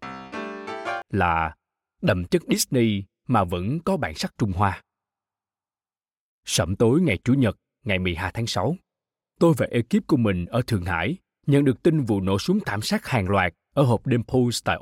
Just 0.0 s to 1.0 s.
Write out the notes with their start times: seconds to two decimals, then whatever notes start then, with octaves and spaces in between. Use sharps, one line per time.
0.02 C2
0.32 G3 A3 D4
0.67 E4 G4 A4
0.85 F4 C#5 D5 F5 G5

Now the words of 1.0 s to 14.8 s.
là đậm chất Disney mà vẫn có bản sắc Trung Hoa. Sẩm tối ngày Chủ nhật, ngày 12 tháng 6, tôi và ekip của mình ở Thượng Hải nhận được tin vụ nổ súng thảm sát hàng loạt ở hộp đêm Pulse tại